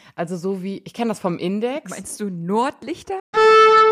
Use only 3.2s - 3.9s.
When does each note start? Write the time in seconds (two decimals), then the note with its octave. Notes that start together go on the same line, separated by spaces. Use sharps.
3.35 A4